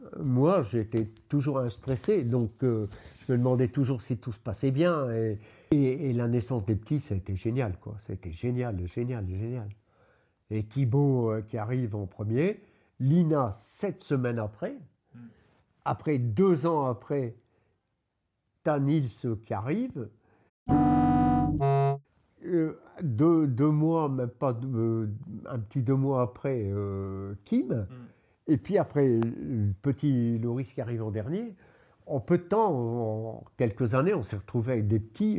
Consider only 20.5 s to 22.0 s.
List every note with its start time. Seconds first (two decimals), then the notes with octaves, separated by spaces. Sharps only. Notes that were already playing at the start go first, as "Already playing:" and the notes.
20.69 F#1 D#3 B3 D4
21.60 C#3